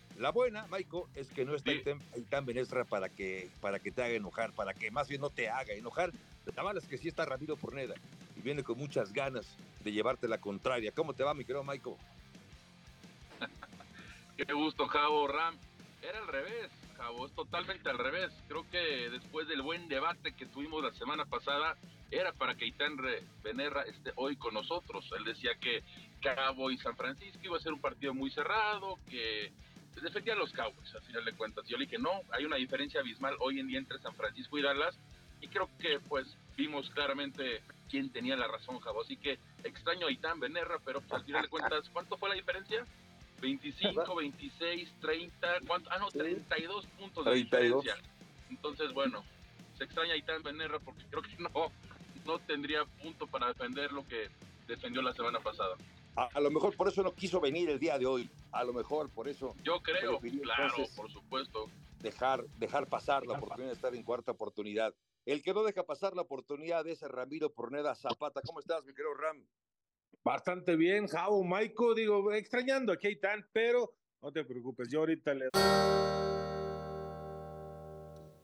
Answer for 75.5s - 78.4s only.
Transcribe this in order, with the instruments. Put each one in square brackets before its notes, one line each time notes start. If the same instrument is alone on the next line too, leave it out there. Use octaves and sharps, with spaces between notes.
[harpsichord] D#2 G3 A#4 D#5 A#5 C#6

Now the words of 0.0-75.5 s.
La buena, Maico, es que no está tan Benestra para que, para que te haga enojar, para que más bien no te haga enojar. La mala es que sí está Ramiro Porneda y viene con muchas ganas de llevarte la contraria. ¿Cómo te va, mi querido Maico? Qué gusto, Javo Ram. Era al revés, Javo, es totalmente al revés. Creo que después del buen debate que tuvimos la semana pasada, era para que Itán Benerra esté hoy con nosotros. Él decía que Cabo y San Francisco iba a ser un partido muy cerrado, que defendía a los Cowboys, al final de cuentas. Yo le dije, no, hay una diferencia abismal hoy en día entre San Francisco y Dallas, y creo que pues vimos claramente quién tenía la razón, Javo. Así que extraño a Itán Benerra, pero pues, al final de cuentas, ¿cuánto fue la diferencia? 25, 26, 30, ¿cuánto? Ah, no, 32 puntos de diferencia. Entonces, bueno, se extraña a Itán Benerra porque creo que no, no tendría punto para defender lo que defendió la semana pasada. A, lo mejor por eso no quiso venir el día de hoy. A lo mejor por eso. Yo creo, claro, por supuesto. Dejar, dejar pasar la oportunidad de estar en cuarta oportunidad. El que no deja pasar la oportunidad es Ramiro Porneda Zapata. ¿Cómo estás, mi querido Ram? Bastante bien, Jao, Maiko, digo, extrañando a Keitan, pero no te preocupes, yo ahorita le